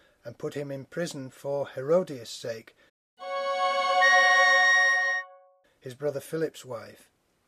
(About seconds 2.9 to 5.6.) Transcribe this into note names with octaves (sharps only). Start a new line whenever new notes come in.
C#5 F#5 C#6
A#6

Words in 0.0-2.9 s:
and put him in prison for Herodias' sake,